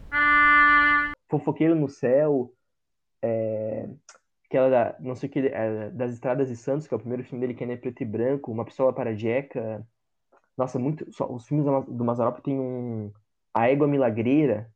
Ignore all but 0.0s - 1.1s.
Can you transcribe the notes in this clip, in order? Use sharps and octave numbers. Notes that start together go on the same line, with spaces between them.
D4